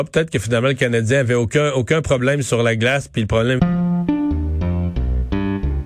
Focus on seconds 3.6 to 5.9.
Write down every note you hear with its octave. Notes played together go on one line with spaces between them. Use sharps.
F3
D4
D#2
F2
B1
G2
C#2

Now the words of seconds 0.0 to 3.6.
Peut-être que finalement, le Canadien avait aucun, aucun problème sur la glace, puis le problème